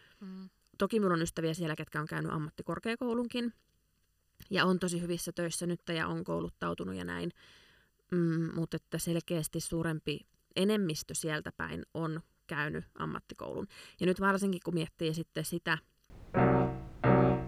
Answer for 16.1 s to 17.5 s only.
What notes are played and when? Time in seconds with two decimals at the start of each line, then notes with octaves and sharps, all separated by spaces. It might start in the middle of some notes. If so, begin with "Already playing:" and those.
16.34 C2 C3 F#3
17.04 C2 C3 F#3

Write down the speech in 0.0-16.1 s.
Mm. Toki minulla on ystäviä siellä, ketkä on käynyt ammattikorkeakoulunkin ja on tosi hyvissä töissä nyt ja on kouluttautunut ja näin, mm, mutta että selkeästi suurempi enemmistö sieltä päin on käynyt ammattikoulun. Ja nyt varsinkin kun miettii sitten sitä